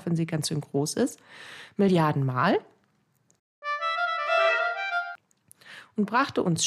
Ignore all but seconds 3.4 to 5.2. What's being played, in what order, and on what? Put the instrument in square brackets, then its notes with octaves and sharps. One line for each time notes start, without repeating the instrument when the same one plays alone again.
[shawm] D5
E5
F5
E5
D5
[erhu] E5 [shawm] F5
[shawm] G4
A#4
F5
G5
F5